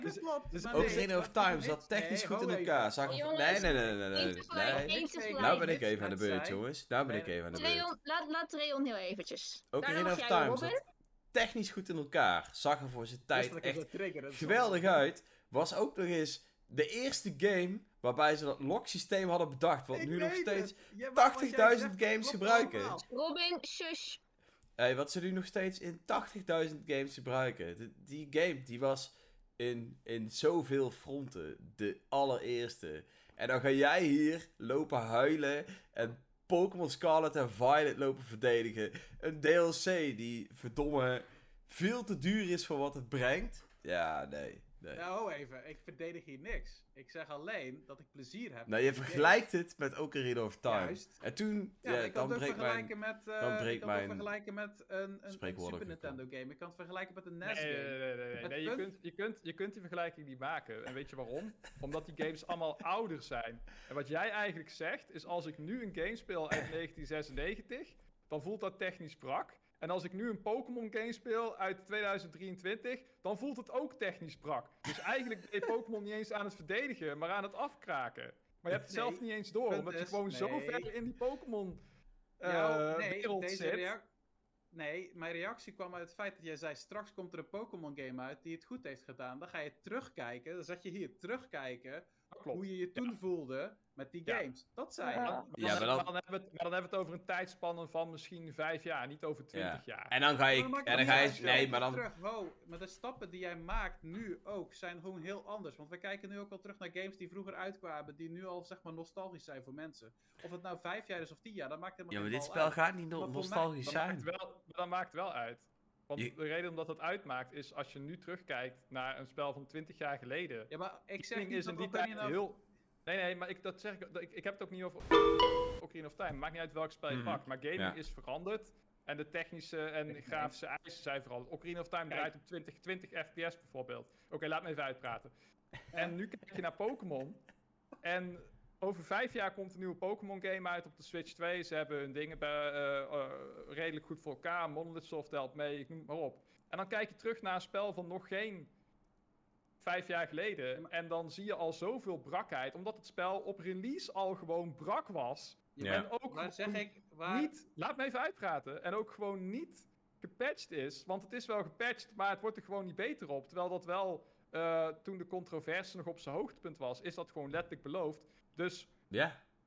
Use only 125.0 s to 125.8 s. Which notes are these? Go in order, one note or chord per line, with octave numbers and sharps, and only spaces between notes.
E4 G#4 A#4 D6
B4 B5